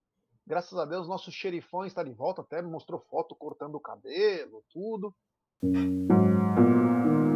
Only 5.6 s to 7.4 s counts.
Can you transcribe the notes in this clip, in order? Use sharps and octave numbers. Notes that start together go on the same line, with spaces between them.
F#2
G#2 F#3
A#2 B3
D#3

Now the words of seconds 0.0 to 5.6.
Graças a Deus, nosso xerifão está de volta, até mostrou foto cortando o cabelo, tudo.